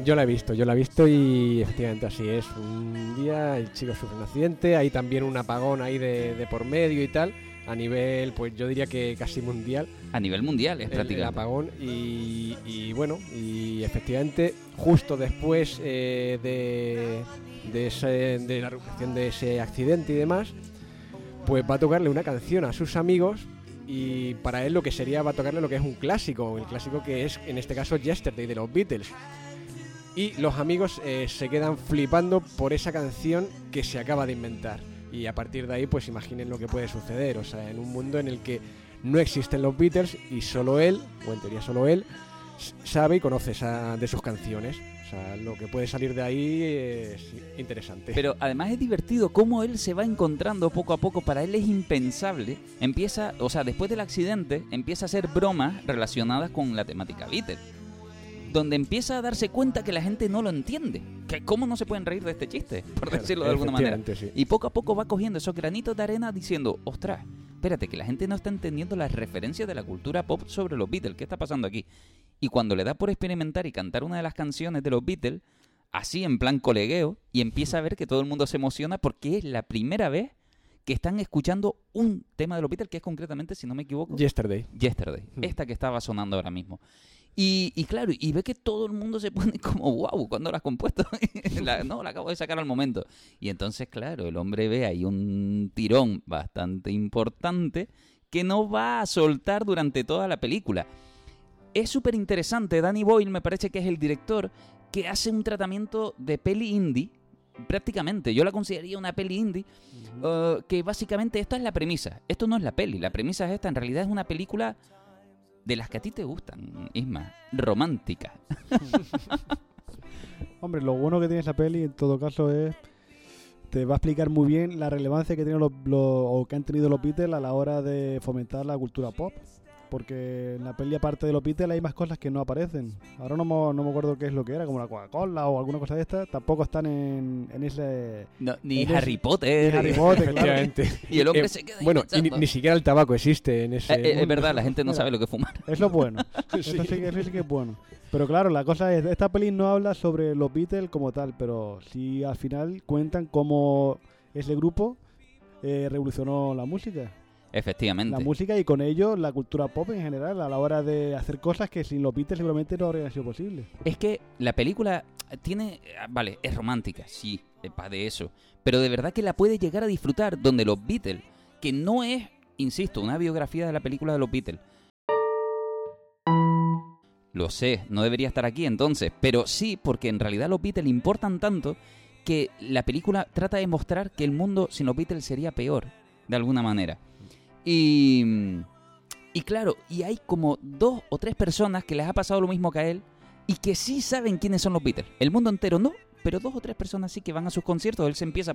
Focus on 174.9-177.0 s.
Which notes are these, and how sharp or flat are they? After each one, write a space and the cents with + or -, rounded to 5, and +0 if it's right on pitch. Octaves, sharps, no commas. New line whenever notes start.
A4 +0 D5 +20 A#5 +0
E3 +0 G#5 -5 B5 -10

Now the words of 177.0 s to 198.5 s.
Lo sé, no debería estar aquí entonces, pero sí, porque en realidad los Beatles importan tanto que la película trata de mostrar que el mundo sin los Beatles sería peor, de alguna manera. Y. Y claro, y hay como dos o tres personas que les ha pasado lo mismo que a él y que sí saben quiénes son los Beatles. El mundo entero no, pero dos o tres personas sí que van a sus conciertos, él se empieza a